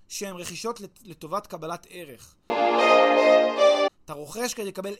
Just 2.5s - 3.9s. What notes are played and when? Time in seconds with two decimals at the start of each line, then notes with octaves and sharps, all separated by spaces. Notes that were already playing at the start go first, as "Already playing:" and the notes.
Already playing: A#3 D4 F4 G#4
2.78 C5 D#5
3.16 C5 D#5
3.54 D4 G4 D5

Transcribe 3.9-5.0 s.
אתה רוכש כדי לקבל